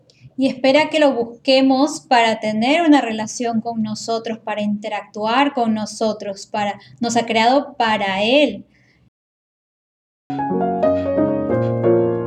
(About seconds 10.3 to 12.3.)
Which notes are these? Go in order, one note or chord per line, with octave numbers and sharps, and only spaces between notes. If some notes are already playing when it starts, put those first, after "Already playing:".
Already playing: C#3 F#5
G#5
F#3 A#3
F5
F#2 D#5
C#5
C#3 G#3 D#4
C#5
A#2 C5
F3 A#3 F4 C#5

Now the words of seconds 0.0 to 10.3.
Y espera que lo busquemos para tener una relación con nosotros, para interactuar con nosotros, para nos ha creado para él.